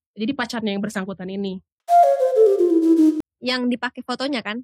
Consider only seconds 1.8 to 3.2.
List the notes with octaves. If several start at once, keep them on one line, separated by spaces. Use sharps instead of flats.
F5
C#5
C5
A4
G4
F4
E4
E4
D#4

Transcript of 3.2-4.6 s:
Yang dipakai fotonya kan?